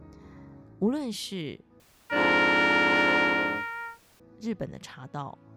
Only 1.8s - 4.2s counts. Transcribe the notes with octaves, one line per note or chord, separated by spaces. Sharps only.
F2 G#2 D4 A#4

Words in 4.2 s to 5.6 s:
日本的茶道，